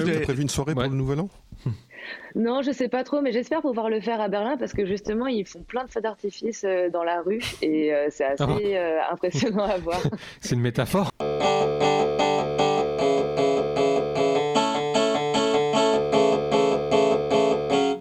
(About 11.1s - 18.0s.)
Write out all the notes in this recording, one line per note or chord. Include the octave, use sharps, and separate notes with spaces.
D2
D3 G3 D4
D2
D3 G3 D4
D2
D3 G3 D4
D2
D3 G3 D4
D2
C#3 E3
D2
C#3 E3
D2
C#3 E3
D2
C#3 E3
D3
A3 C#4 E4 A4
D3
A3 C#4 E4 A4
D3
A3 C#4 E4 A4
D3
A3 C#4 E4 A4
D2
C#3 E3 A3
D2
C#3 E3 A3
D2
C#3 E3 A3
D2
C#3 E3 A3
D2
C#3 F#3 C#4